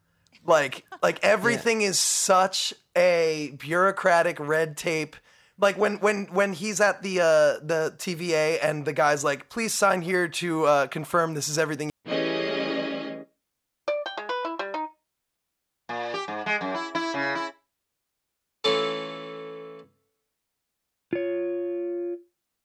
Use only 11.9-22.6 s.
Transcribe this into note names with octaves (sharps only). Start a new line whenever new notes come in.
E3 G3 A3 C#4 G#4 D#5
D5
G5
G#3
B4
E4
G3
D#4
A#2
G4
G#2
G#3
F#2
E4
E4
C#3
E4
E3 A3 C#4 F4 A4
F4 C#5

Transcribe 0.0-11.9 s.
Like like everything is such a bureaucratic red tape like when when when he's at the uh the TVA and the guy's like please sign here to uh confirm this is everything